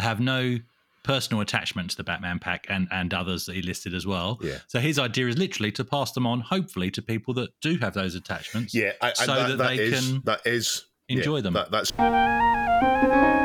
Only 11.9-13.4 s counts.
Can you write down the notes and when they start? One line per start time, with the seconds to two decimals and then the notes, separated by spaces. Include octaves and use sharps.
11.98 A#3 G5
12.11 G5
12.26 G#5
12.40 A#5
12.54 G#5
12.67 F5
12.80 C4 G5
12.95 G#5
13.02 C4
13.09 C#4 G#5
13.22 D#4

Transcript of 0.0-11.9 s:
have no personal attachment to the Batman pack and and others that he listed as well. Yeah. So his idea is literally to pass them on, hopefully, to people that do have those attachments. Yeah, I, so that, that, that they is, can that is enjoy yeah, them. That, that's